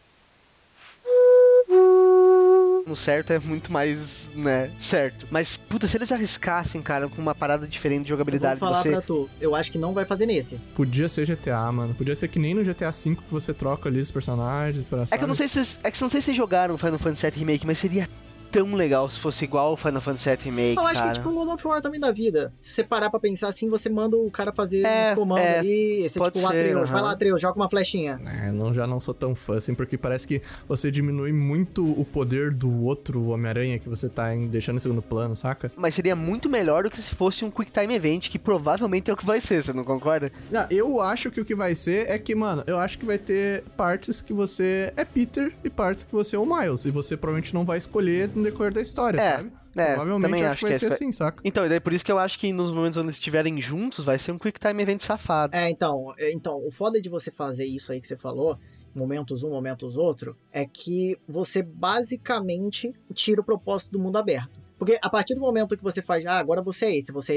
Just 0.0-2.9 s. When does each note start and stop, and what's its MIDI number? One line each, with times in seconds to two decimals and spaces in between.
1.06 1.60 71
1.69 2.77 66